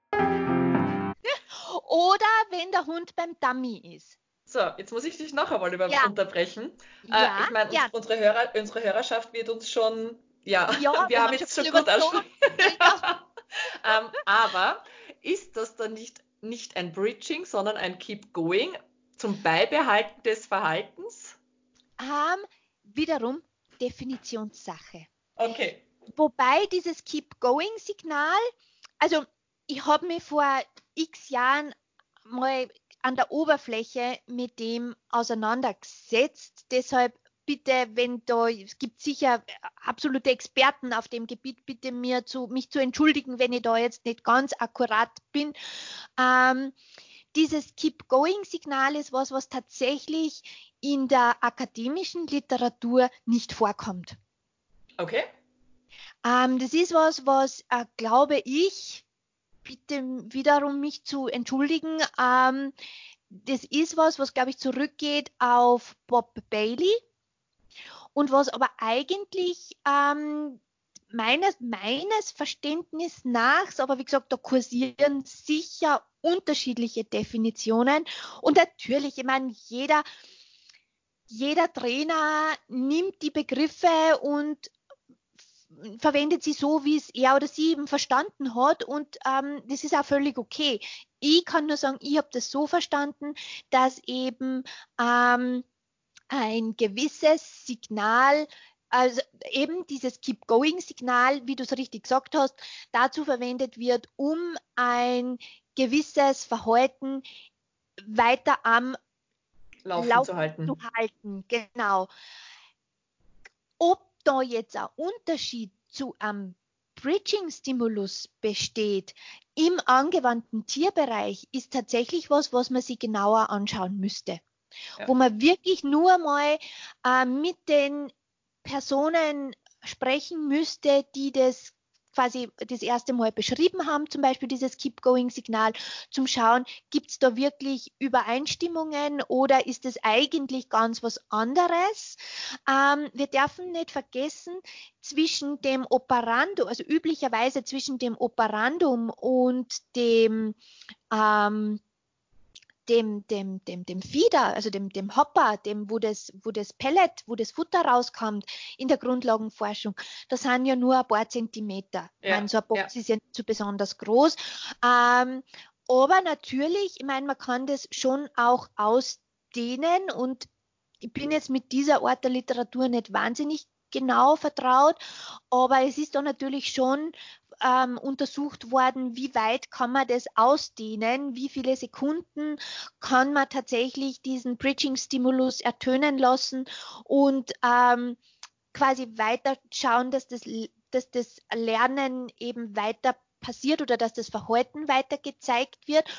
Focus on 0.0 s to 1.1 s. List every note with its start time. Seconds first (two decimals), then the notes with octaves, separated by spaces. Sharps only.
0.13 G#4
0.19 F2 G4
0.46 C3 F3
0.75 G2